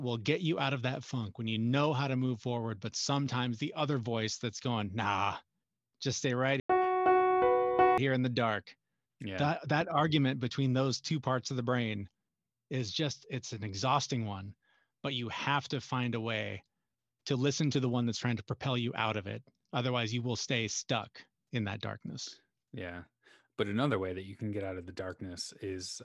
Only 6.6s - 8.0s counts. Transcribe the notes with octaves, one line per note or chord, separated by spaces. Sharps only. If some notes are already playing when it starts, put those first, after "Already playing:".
F#4
F#4
B4
F#4